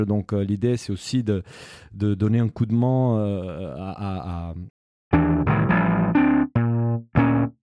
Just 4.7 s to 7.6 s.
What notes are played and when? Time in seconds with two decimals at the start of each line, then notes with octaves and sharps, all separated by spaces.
5.12 D#2 E3 D4
5.46 C2 A2 D#3 E3
5.69 A1 F3 G3
6.15 D2 C4 D4
6.55 A#2
7.15 D2 A#2 C#4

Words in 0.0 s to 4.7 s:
Donc euh, l'idée, c'est aussi de de donner un coup de main euh, à, à, à-